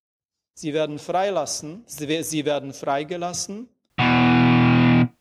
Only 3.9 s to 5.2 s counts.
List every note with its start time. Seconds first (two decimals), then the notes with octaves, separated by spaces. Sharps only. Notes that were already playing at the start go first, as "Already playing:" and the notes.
3.99 B2 E3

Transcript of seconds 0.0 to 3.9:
Sie werden freilassen, sie werden freigelassen.